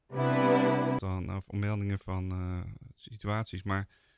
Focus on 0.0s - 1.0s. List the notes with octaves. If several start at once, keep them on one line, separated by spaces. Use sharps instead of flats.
C3 G3 B3 D4 E4 B4